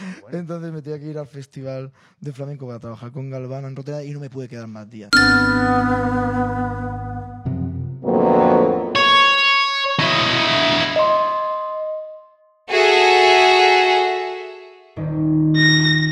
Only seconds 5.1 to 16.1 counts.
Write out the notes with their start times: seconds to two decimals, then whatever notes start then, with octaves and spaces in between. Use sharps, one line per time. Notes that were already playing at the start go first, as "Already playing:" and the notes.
5.13 G#1 B3 C4 D4 F6 A6
7.45 F#2 C3 F3
8.04 F2 A2 D3 F#3 A#3 B3
8.96 C#5
9.99 E4 D#5
10.96 D#5 C6
12.70 F#4 G#4 A4 E5
14.96 D#1 D#3
15.56 A#6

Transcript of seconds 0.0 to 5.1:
Entonces me tenía que ir al Festival de Flamenco para trabajar con Galván en Rotterdam y no me pude quedar más días.